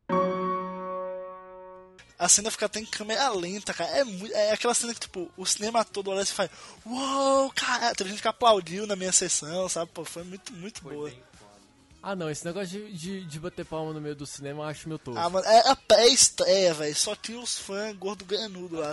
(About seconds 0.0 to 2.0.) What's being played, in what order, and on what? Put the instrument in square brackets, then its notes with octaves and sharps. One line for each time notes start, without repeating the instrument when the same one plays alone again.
[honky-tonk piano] F#3 C#6